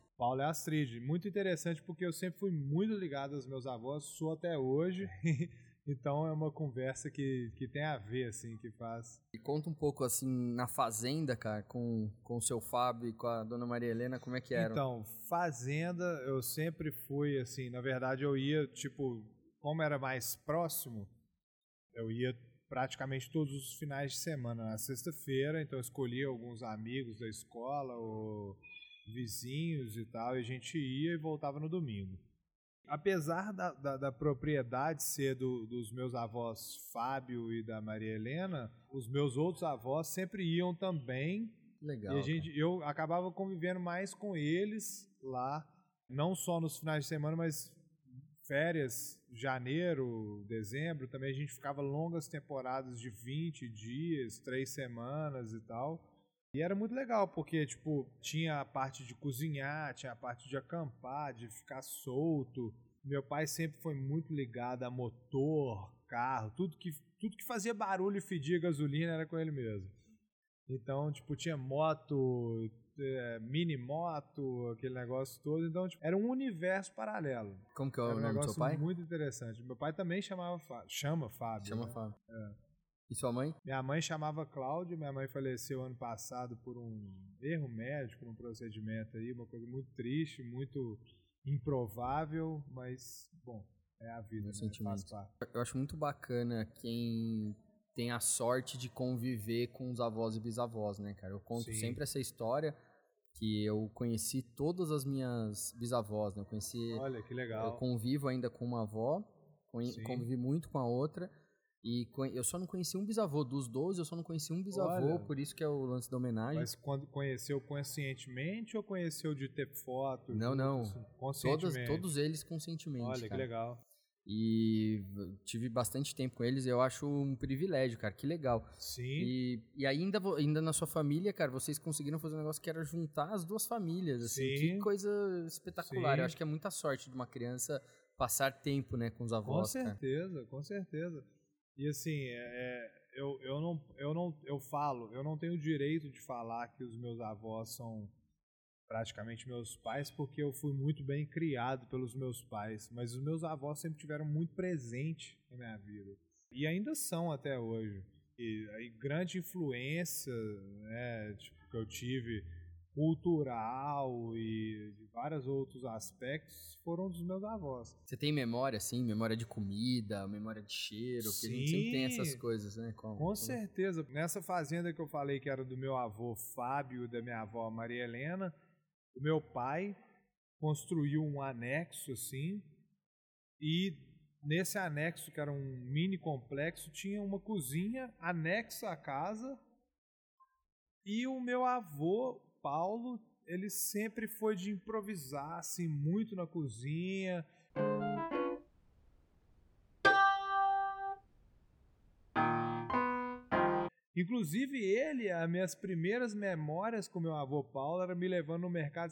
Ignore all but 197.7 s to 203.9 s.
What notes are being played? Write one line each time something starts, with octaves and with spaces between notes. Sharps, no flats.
D3 G#3 C5
F5
E4
C#4 D4 F4 B4
G4
A#2 D#3
B3 C6
C2 D#3 F3 D#5 C6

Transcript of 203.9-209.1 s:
Inclusive ele, as minhas primeiras memórias com meu avô Paulo era me levando no mercado